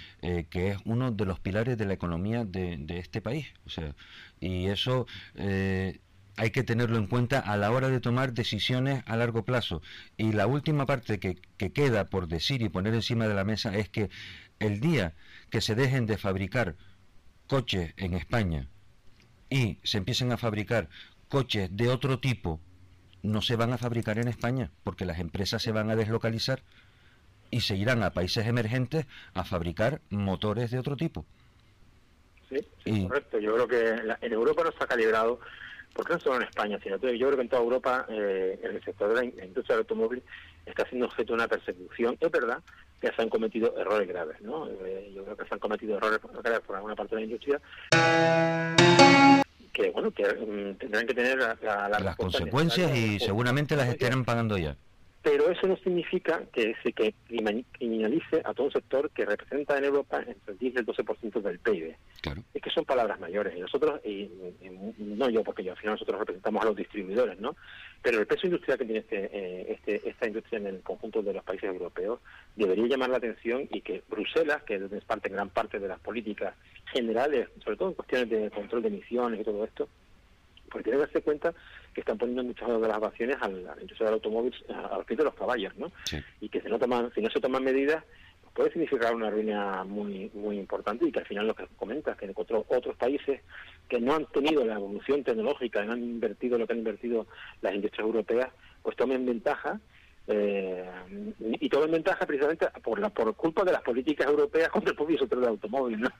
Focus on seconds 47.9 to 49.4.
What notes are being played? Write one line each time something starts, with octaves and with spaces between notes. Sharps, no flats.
E3
F3
C#4